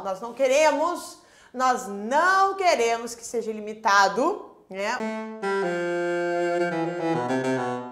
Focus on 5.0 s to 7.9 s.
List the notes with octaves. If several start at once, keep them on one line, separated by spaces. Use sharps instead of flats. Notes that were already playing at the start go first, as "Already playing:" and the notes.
Already playing: A3
G3
F3
F3
E3
F3
E3
B2
C3
C3
B2